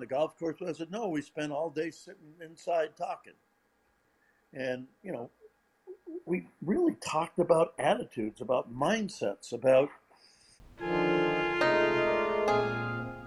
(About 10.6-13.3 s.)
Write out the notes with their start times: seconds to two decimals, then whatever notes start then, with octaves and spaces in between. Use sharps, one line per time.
10.81 D3 D#3 F3 F4 A4 G#5
11.61 C3 G#3 A3 D#4
12.07 A#4 D5
12.48 A#2 C4 G#4 F5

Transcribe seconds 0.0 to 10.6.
golf course? I said, no, we spent all day sitting inside talking. And, you know, we really talked about attitudes, about mindsets, about